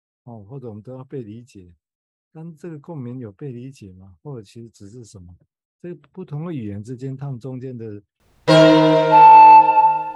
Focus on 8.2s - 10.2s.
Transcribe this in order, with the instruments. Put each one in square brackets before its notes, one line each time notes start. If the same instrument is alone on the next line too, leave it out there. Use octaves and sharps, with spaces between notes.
[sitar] D#3 A#4 C5 [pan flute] D#4
[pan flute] A5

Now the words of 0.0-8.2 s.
哦，或者我们都要被理解，但这个共鸣有被理解吗？或者其实只是什么？这不同的语言之间，它们中间的